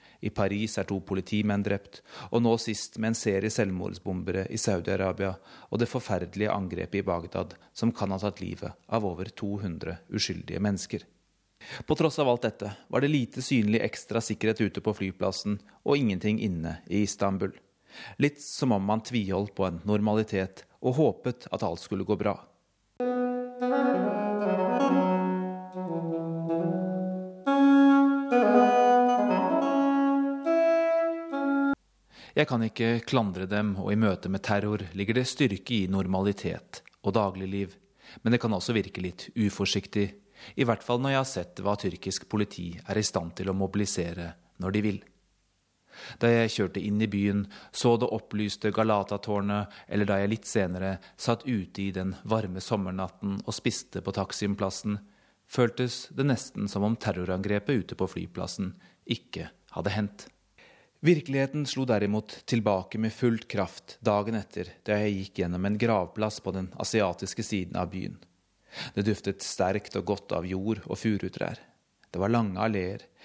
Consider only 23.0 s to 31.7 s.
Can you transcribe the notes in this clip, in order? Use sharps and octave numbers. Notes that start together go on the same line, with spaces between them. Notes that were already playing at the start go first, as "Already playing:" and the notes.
Already playing: B3
B3
C#4
B3
F#3
G#3
G#3
F#3
F#3
B3
C#4
F#3
F#3
E3
E3
E3
F#3
C#4
B3
G#3
B3
B3
G#3
F#3
C#4
E4
C#4
E4
C#4